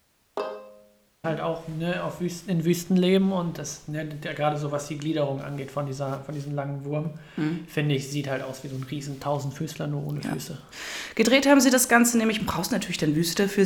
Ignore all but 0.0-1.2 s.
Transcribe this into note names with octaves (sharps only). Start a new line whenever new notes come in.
G#3 C5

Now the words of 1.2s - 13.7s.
halt auch ne, auf Wüsten, in Wüsten leben und das, ne, der, gerade so was die Gliederung angeht von, dieser, von diesem langen Wurm, Mhm. finde ich, sieht halt aus wie so ein riesen Tausendfüßler, nur ohne Ja. Füße. Gedreht haben sie das Ganze nämlich, man braucht natürlich dann Wüste dafür.